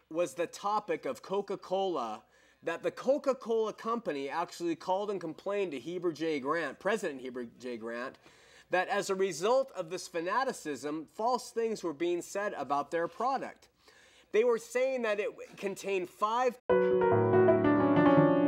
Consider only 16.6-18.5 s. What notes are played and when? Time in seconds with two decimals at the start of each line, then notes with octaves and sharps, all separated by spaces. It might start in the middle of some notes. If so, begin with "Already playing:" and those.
16.69 F#3 B4
16.91 F#3
17.01 A#4
17.12 A2
17.33 A2 F#4
17.48 E4
17.54 F#3
17.64 D4
17.75 F#3
17.80 C#4
17.96 F3 D4
18.06 C#4
18.17 F3 D4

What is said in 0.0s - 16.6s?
was the topic of Coca Cola that the Coca Cola Company actually called and complained to Heber J. Grant, President Heber J. Grant, that as a result of this fanaticism, false things were being said about their product. They were saying that it contained five